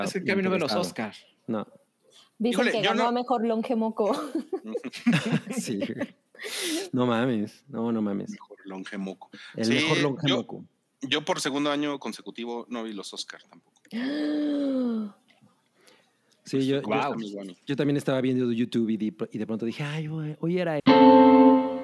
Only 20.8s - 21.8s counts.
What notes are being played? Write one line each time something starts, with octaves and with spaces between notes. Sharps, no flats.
C4 C#4 A4 C5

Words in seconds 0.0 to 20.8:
Es el camino de los. Oscars. No, Dicen Híjole, que yo ganó no- a mejor longe moco. sí. No mames, no, no mames. Mejor longemoco. El Sí, mejor yo- longemoco. Yo por segundo año consecutivo no vi los Oscars tampoco. Sí, yo, yo- muy bueno. yo también estaba viendo YouTube y de, y de pronto dije, ay, güey, hoy era